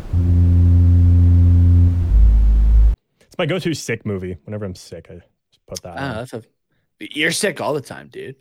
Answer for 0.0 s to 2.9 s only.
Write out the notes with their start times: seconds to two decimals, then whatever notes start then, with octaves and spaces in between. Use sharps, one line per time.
0.13 F2
2.09 G#1